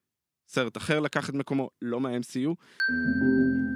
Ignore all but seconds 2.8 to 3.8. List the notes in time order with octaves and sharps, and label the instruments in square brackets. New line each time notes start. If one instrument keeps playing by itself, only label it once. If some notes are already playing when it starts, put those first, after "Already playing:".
Already playing: [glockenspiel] G6
[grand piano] E2
F1
C3
F1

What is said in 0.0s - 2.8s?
סרט אחר לקח את מקומו, לא מה-MCU,